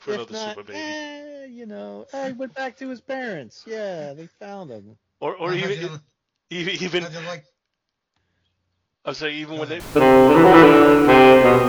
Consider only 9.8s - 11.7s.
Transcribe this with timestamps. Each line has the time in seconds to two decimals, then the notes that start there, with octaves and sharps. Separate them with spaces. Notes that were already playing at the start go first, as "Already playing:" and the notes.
9.96 D3
10.00 C3
10.28 D3
10.36 E3
10.45 F#3
10.53 E3
10.63 D3
11.07 C3
11.43 B2